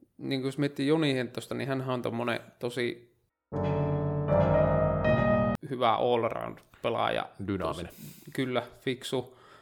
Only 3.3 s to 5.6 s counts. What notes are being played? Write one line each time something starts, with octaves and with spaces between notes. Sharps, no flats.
F#1 F#2 D3
G#1 F#2 D#3 D5
D#5
C2 A#2 D#5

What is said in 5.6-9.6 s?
hyvä all-round-pelaaja. Dynaaminen. Tos, kyllä, fiksu